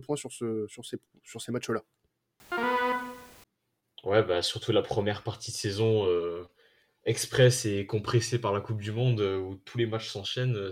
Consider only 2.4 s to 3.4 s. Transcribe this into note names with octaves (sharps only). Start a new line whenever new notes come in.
F4
A#3
B3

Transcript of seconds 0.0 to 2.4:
points sur ce sur ces sur ces matchs-là.